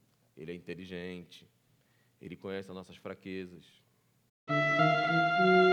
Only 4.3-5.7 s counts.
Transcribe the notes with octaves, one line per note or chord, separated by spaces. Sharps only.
D3 E5
D#3 F5
E3 F5
F#3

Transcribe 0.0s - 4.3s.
Ele é inteligente. Ele conhece as nossas fraquezas.